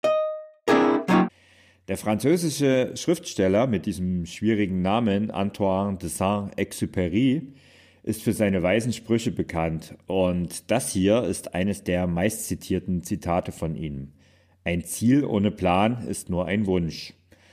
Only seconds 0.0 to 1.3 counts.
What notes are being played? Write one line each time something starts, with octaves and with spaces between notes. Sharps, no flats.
D#5
C4 D4 E4 G#4 A#4
F#3 A#3 C#4 D#4 F4 G4